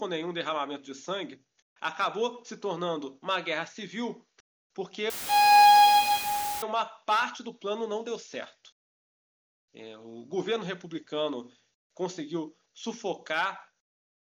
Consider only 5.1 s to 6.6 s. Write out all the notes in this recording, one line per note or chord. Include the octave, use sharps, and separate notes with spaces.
G#5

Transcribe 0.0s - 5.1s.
ou nenhum derramamento de sangue, acabou se tornando uma guerra civil porque